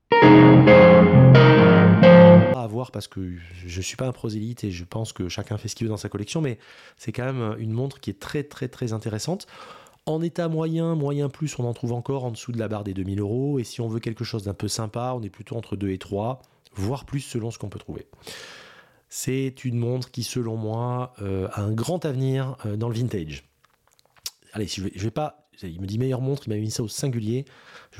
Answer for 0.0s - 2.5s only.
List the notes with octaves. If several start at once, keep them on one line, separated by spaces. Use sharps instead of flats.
A#4
F2 C3 G#3 D#4 G#4
F2 C3 G#3 G#4 C5
F2 C3 G#3
A#4 D#5
G#2 F3 G#3
G#2 F3 C5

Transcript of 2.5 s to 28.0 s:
à avoir parce que je suis pas un prosélyte et je pense que chacun fait ce qu'il veut dans sa collection, mais c'est quand même une montre qui est très très très intéressante. En état moyen, moyen plus, on en trouve encore en dessous de la barre des 2000 euros. Et si on veut quelque chose d'un peu sympa, on est plutôt entre 2 et 3, voire plus selon ce qu'on peut trouver. C'est une montre qui, selon moi, euh, a un grand avenir euh, dans le vintage. Allez, je vais, vais pas. Il me dit meilleure montre, il m'a mis ça au singulier. Je